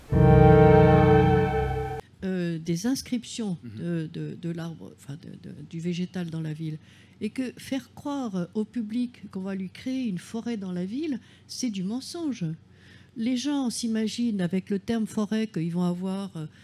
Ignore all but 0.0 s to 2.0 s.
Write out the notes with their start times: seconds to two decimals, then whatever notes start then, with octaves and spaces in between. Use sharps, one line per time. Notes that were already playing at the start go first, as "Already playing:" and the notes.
0.12 C2 F#2 D#3 E3 A4 G5